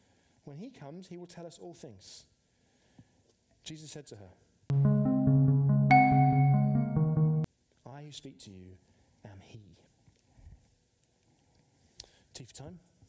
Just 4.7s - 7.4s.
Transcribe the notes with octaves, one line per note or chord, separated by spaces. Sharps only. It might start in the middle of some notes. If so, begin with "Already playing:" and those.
Already playing: C#3
G#3
C4
C#3
C#3
G#3
C4 F#5
C#3
C#3
G#3
A#3
D#3
D#3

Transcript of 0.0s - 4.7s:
When he comes, he will tell us all things. Jesus said to her,